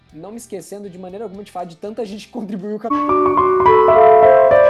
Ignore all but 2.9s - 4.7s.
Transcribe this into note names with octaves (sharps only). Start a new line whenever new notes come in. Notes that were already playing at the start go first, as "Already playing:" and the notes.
Already playing: D4 C#6
F#4 D6
C#6
F#4 C6
C6
A4 B5
E5
A4 F5
C5 E5
C5 D5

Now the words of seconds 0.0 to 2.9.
não me esquecendo de maneira alguma de falar de tanta gente que contribuiu com a